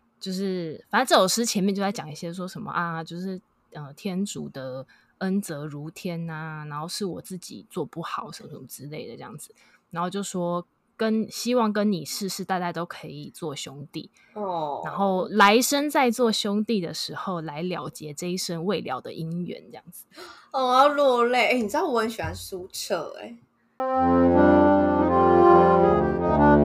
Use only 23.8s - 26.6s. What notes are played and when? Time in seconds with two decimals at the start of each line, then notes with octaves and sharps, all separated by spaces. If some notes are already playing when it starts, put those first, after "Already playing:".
Already playing: C4
23.96 F2
24.34 G3 D4
24.71 F2
24.98 D#4
25.07 G3 F4
25.45 F2
25.81 D2 G#4
26.00 G4
26.18 D2 D#4
26.37 D4